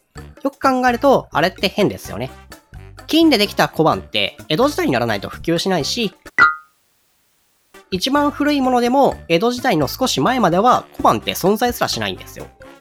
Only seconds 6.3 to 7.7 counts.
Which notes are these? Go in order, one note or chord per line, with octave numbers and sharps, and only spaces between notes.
D#6 F6 F#6 B6